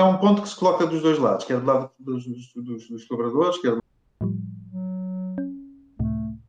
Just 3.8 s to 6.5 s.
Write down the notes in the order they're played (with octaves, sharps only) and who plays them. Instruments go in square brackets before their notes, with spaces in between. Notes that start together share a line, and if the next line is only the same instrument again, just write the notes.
[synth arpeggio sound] A2 F3 G3
[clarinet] F#3
[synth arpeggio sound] C#4
[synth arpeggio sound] C#2 A2 C3 [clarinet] A3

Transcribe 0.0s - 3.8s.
é um ponto que se coloca dos dois lados, quer do lado dos, dos, dos colaboradores, quer do